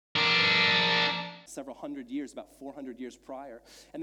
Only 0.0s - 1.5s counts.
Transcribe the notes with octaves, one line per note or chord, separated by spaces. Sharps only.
D4 A#4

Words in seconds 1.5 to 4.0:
several hundred years, about 400 years prior, and